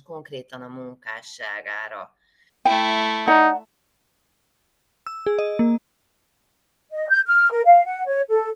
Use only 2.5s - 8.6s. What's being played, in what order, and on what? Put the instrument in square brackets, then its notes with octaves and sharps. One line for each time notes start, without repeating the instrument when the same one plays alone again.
[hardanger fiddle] A3 E4 [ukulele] G5
[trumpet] D#4 [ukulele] D5 F#5 A#5
[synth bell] E6
G#4
D#5
A#3
[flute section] D#5
G6
F6
A#4
F5
F#5
C#5
A4